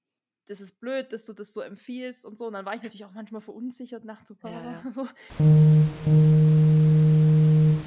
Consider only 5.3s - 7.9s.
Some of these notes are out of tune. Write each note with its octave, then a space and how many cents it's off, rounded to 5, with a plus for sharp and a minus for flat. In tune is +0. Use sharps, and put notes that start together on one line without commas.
D#3 -20
D#3 -10